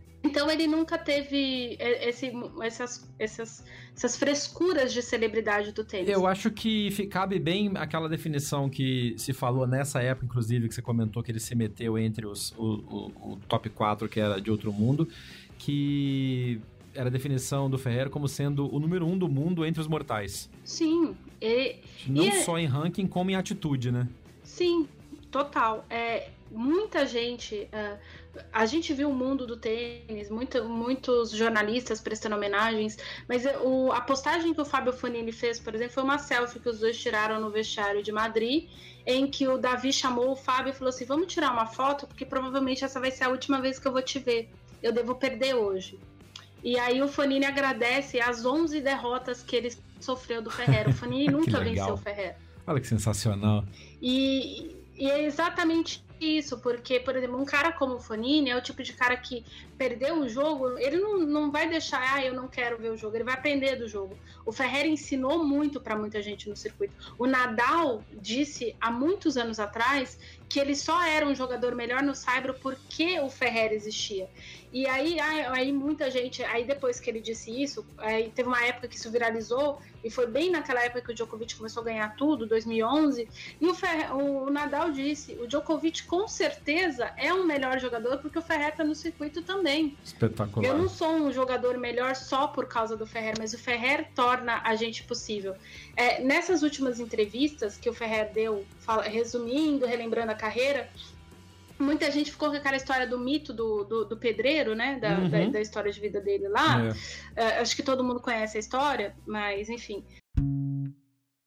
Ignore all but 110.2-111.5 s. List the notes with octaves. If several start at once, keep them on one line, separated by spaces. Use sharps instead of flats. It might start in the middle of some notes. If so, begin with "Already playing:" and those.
C#3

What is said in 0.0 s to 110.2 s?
Então ele nunca teve esse, essas, essas, essas frescuras de celebridade do tênis. Eu acho que cabe bem aquela definição que se falou nessa época, inclusive, que você comentou que ele se meteu entre os, o, o, o top 4 que era de outro mundo, que era a definição do Ferreira como sendo o número um do mundo entre os mortais. Sim. E, Não e só é... em ranking, como em atitude, né? Sim, total. É, muita gente. Uh, a gente viu o mundo do tênis, muito, muitos jornalistas prestando homenagens, mas o, a postagem que o Fábio Fonini fez, por exemplo, foi uma selfie que os dois tiraram no vestiário de Madrid, em que o Davi chamou o Fábio e falou assim: Vamos tirar uma foto, porque provavelmente essa vai ser a última vez que eu vou te ver eu devo perder hoje. E aí o Fanini agradece as 11 derrotas que ele sofreu do Ferreira. O Fanini nunca venceu o Ferreira. Olha que sensacional. E, e é exatamente isso, porque, por exemplo, um cara como o Fonini é o tipo de cara que perdeu um jogo, ele não, não vai deixar, ah, eu não quero ver o jogo, ele vai aprender do jogo. O Ferreira ensinou muito para muita gente no circuito. O Nadal disse há muitos anos atrás que ele só era um jogador melhor no Saibro porque o Ferreira existia. E aí, aí muita gente, aí depois que ele disse isso, aí teve uma época que isso viralizou, e foi bem naquela época que o Djokovic começou a ganhar tudo, 2011, e o, Ferre, o Nadal disse, o Djokovic com certeza é um melhor jogador porque o Ferrer tá no circuito também. Espetacular. Eu não sou um jogador melhor só por causa do Ferrer, mas o Ferrer torna a gente possível. É, nessas últimas entrevistas que o Ferrer deu, fala, resumindo, relembrando a carreira, muita gente ficou com aquela história do mito do, do, do pedreiro, né? Da, uhum. da, da, história de vida dele lá. É. Uh, acho que todo mundo conhece a história, mas enfim.